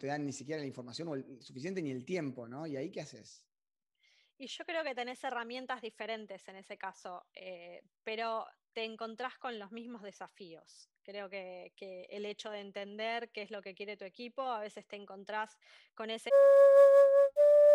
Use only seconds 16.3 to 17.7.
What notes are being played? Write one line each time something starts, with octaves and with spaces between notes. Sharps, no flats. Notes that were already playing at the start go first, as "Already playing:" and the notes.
Already playing: C#5
D5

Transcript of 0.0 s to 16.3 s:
te dan ni siquiera la información suficiente ni el tiempo, ¿no? ¿Y ahí qué haces? Y yo creo que tenés herramientas diferentes en ese caso, eh, pero te encontrás con los mismos desafíos. Creo que, el hecho de entender qué es lo que quiere tu equipo, a veces te encontrás con ese